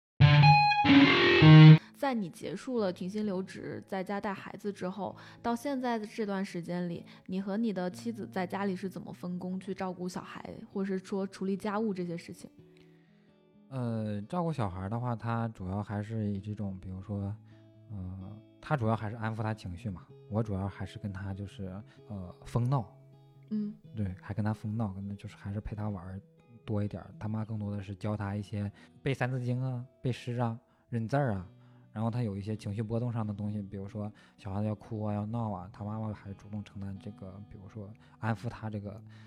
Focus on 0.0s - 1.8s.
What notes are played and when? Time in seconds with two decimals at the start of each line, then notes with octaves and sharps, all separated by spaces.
0.21 D3
0.43 G#5
0.85 D3 C#4
1.05 F4 G4
1.42 D#3 D#4